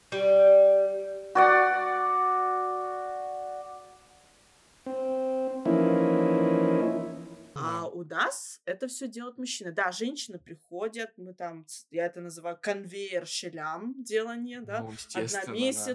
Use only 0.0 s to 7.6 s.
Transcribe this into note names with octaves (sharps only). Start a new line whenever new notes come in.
G3
F#4 D5 F#5
C4
E3 F3 A#3 C#4 D#4 E4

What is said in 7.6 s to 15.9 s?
А у нас это все делают мужчины. Да, женщины приходят, мы там, я это называю конвейер щелям делание, да. Ну, Одна месяц, да.